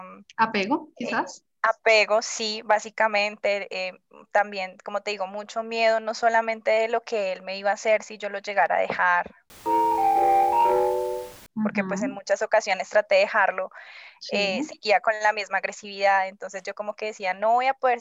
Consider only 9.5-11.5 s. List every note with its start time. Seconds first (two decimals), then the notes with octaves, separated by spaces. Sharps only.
9.66 E4 A4 C5 A#5
9.79 A#5
9.91 A5
9.98 G5
10.03 G#5
10.15 F4 G#4 B4 D5 G5
10.28 G5
10.40 G#5
10.52 A#5
10.60 A5
10.64 F#4 B4 D5 G#5
10.76 A5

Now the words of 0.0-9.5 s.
Mm, apego, eh, quizás. apego, sí, básicamente. Eh, también, como te digo, mucho miedo, no solamente de lo que él me iba a hacer si yo lo llegara a dejar,